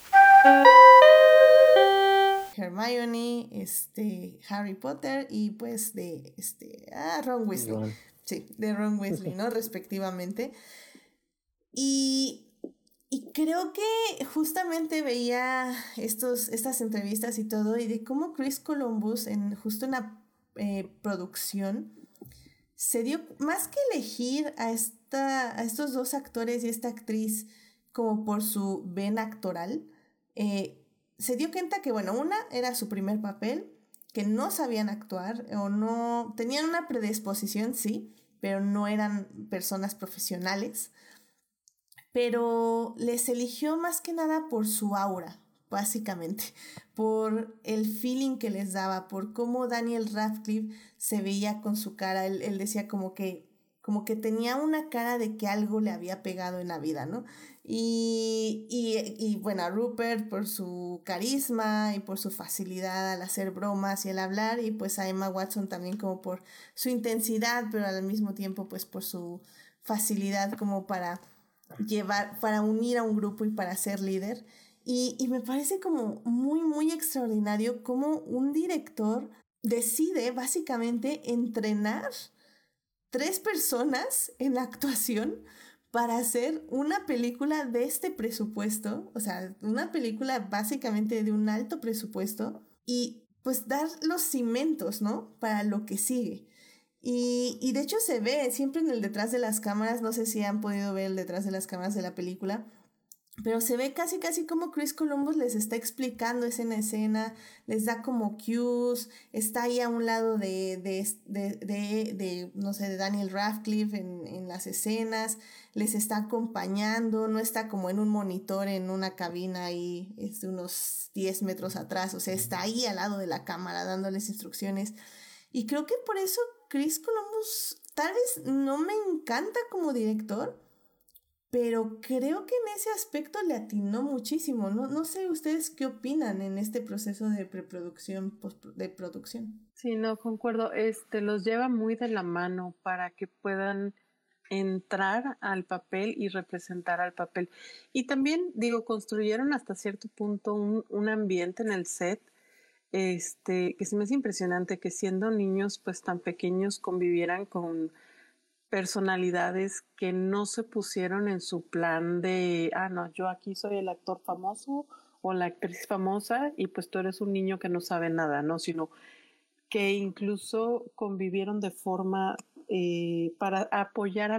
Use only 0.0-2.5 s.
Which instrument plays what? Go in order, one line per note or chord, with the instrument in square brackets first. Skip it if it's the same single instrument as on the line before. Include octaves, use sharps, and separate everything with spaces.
[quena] G5
[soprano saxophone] C#4 [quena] G5
[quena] C5 [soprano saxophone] B5
[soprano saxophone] D#5
G4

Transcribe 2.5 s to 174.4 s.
Hermione, este, Harry Potter y pues de este, ah, Ron Weasley. Sí, de Ron Weasley, ¿no? Respectivamente. Y, y, creo que justamente veía estos, estas entrevistas y todo y de cómo Chris Columbus en justo una eh, producción se dio, más que elegir a, esta, a estos dos actores y esta actriz como por su vena actoral, eh, se dio cuenta que, bueno, una era su primer papel, que no sabían actuar o no tenían una predisposición, sí, pero no eran personas profesionales. Pero les eligió más que nada por su aura, básicamente, por el feeling que les daba, por cómo Daniel Radcliffe se veía con su cara. Él, él decía como que como que tenía una cara de que algo le había pegado en la vida, ¿no? Y, y, y, bueno, a Rupert por su carisma y por su facilidad al hacer bromas y al hablar, y pues a Emma Watson también como por su intensidad, pero al mismo tiempo pues por su facilidad como para llevar, para unir a un grupo y para ser líder. Y, y me parece como muy, muy extraordinario cómo un director decide básicamente entrenar tres personas en actuación para hacer una película de este presupuesto, o sea, una película básicamente de un alto presupuesto y pues dar los cimentos, ¿no? Para lo que sigue. Y, y de hecho se ve siempre en el detrás de las cámaras, no sé si han podido ver el detrás de las cámaras de la película, pero se ve casi casi como Chris Columbus les está explicando escena a escena, les da como cues, está ahí a un lado de, de, de, de, no sé, de Daniel Radcliffe en, en, las escenas, les está acompañando, no está como en un monitor en una cabina ahí, este, unos 10 metros atrás, o sea, está ahí al lado de la cámara dándoles instrucciones. Y creo que por eso Chris Columbus tal vez no me encanta como director, pero creo que en ese aspecto le atinó muchísimo. No, no sé ustedes qué opinan en este proceso de preproducción, de producción. Sí, no, concuerdo. Este los lleva muy de la mano para que puedan entrar al papel y representar al papel. Y también, digo, construyeron hasta cierto punto un, un ambiente en el set este, que se me hace impresionante que siendo niños pues tan pequeños convivieran con personalidades que no se pusieron en su plan de, ah, no, yo aquí soy el actor famoso o la actriz famosa y pues tú eres un niño que no sabe nada, ¿no? Sino que incluso convivieron de forma eh, para apoyar a